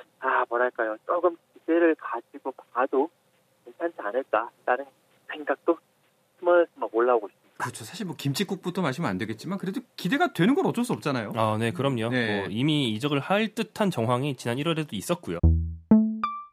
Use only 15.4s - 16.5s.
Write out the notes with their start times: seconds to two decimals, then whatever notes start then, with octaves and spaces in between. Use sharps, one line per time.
15.43 E2
15.91 A3
16.24 D6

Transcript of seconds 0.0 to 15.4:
아 뭐랄까요 조금 기대를 가지고 봐도 괜찮지 않을까라는 생각도 스멀스멀 올라오고 있습니다. 그렇죠. 사실 뭐 김치국부터 마시면 안 되겠지만 그래도 기대가 되는 건 어쩔 수 없잖아요. 아, 네, 그럼요. 네. 뭐 이미 이적을 할 듯한 정황이 지난 1월에도 있었고요.